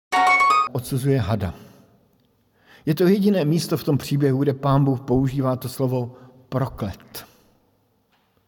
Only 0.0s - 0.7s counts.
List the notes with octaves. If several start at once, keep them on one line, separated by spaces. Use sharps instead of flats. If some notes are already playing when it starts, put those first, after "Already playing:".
C#4 F#4 A#5
C#6
C#6
D#6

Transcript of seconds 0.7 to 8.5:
odsuzuje hada. Je to jediné místo v tom příběhu, kde pán Bůh používá to slovo proklet.